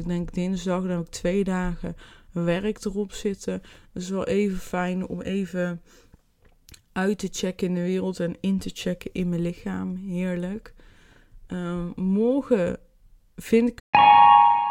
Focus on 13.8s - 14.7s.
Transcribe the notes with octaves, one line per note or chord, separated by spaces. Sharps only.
G#5 A#5 C#6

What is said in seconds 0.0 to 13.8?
ik denk dinsdag, dan heb ik twee dagen werk erop zitten. Dat is wel even fijn om even uit te checken in de wereld en in te checken in mijn lichaam. Heerlijk. Um, morgen vind ik